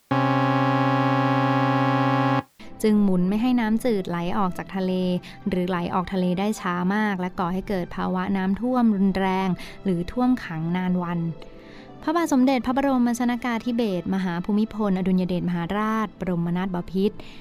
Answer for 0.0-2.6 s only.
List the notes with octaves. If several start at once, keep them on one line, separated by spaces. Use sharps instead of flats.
C3 C#4